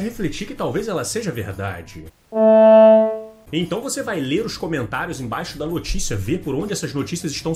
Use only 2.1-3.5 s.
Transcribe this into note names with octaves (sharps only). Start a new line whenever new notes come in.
A3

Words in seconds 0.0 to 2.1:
refletir que talvez ela seja verdade.